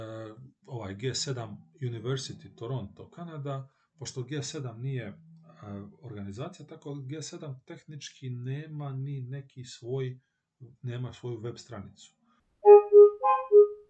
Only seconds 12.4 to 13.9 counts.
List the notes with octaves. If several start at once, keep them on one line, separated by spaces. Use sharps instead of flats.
G#4 D#5 G#5
G#4
C5 G#5 C6
G#4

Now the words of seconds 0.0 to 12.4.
ovaj G7 University Toronto, Kanada, pošto G7 nije organizacija, tako G7 tehnički nema ni neki svoj, nema svoju web stranicu.